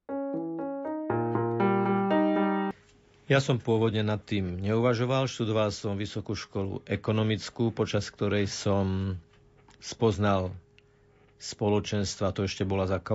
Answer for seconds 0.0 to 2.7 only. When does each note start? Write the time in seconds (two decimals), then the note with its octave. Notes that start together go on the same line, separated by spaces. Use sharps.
0.09 C#4
0.34 E3
0.59 C#4
0.85 D#4
1.10 A#2
1.35 A#2
1.60 G3
1.85 G3
2.10 D#4
2.36 G3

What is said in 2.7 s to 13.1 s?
Ja som pôvodne nad tým neuvažoval. Študoval som vysokú školu ekonomickú, počas ktorej som spoznal spoločenstva, to ešte bolo za,